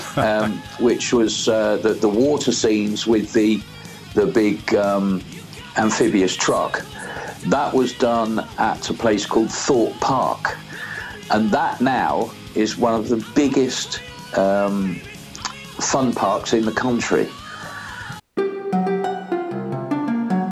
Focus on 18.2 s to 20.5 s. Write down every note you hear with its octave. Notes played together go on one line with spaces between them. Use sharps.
G4
F#3
G4
F#5
F4
C2
C3
D4
A#3
F#3